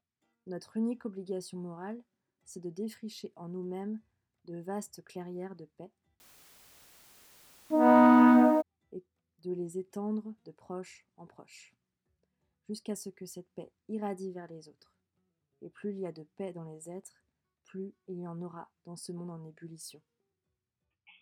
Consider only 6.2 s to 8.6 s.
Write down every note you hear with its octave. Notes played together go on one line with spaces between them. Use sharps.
B3 D#4